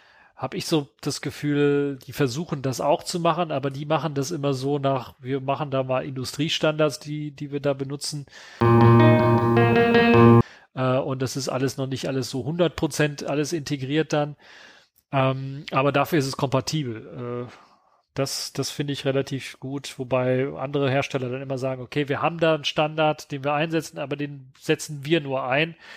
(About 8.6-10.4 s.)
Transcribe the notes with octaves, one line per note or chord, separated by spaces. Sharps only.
A#2
A#2
D#4
A#2
A#2
A#3
A#3
A#3
A#2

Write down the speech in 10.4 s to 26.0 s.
Äh, und das ist alles noch nicht alles so 100 Prozent alles integriert dann. Ähm, aber dafür ist es kompatibel. Äh, das, das finde ich relativ gut, wobei andere Hersteller dann immer sagen, okay, wir haben da einen Standard, den wir einsetzen, aber den setzen wir nur ein.